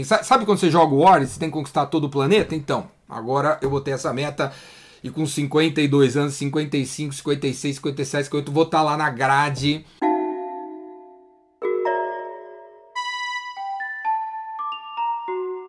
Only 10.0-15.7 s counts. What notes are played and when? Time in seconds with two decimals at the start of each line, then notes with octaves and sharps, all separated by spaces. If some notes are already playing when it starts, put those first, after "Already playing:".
10.02 C#4 D#4 F#4 E5 F5 A5
11.62 F#4 G#4 A#4
11.85 C#5 D5 E5 A#5
12.95 B5
13.57 G5
13.80 A6
14.05 A5
14.59 D6
14.72 F7
14.97 A#5
15.28 F#4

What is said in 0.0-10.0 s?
Sabe quando você joga o War você tem que conquistar todo o planeta? Então, agora eu botei essa meta e com 52 anos, 55, 56, 57, 58, vou estar tá lá na grade.